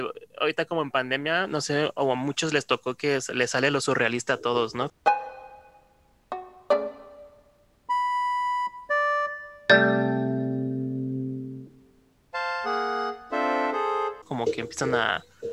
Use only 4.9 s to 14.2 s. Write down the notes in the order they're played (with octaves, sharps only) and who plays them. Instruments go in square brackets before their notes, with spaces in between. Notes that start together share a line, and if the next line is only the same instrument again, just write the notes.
[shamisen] B4 C5 G#5
F#4
C#3 A3 D5
[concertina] B5
D5
[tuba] C3 [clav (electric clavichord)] G3 A3 [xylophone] D5 G6 A6
[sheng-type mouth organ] C5 F5 A5
A#3 G#4 F#5
C4 D4 F4 A4 C5 E5
G#4 A4 C5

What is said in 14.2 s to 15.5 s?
Como que empiezan a,